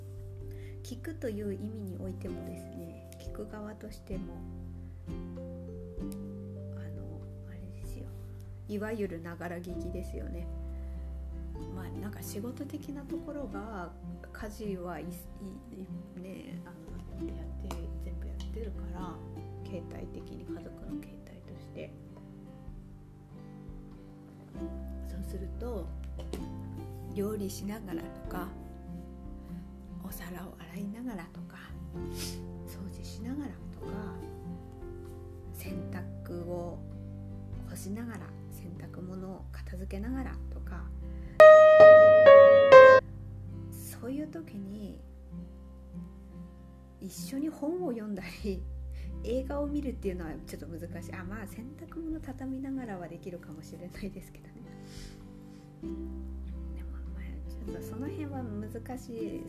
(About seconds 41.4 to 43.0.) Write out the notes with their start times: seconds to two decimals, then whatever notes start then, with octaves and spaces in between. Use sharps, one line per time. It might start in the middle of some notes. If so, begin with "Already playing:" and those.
Already playing: D#5
41.80 D#5
42.26 C#5
42.72 C5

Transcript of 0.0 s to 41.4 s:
聞くという意味においてもですね聞く側としてもあのあれですよ。いわゆるながら聞きですよね。なんか仕事的なところが家事はいいねあのやって全部やってるから携帯的に家族の携帯として。そうすると料理しながらとかお皿を洗いながらとか掃除しながらとか洗濯を干しながら洗濯物を片付けながら